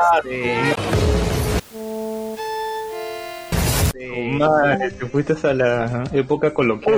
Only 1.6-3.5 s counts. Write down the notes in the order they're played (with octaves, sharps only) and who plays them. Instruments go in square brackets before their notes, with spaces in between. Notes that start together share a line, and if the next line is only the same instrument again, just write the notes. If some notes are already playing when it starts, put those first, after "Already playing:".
[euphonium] A3
[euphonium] A4 [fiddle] A5
[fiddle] F4 E5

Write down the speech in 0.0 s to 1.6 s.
este,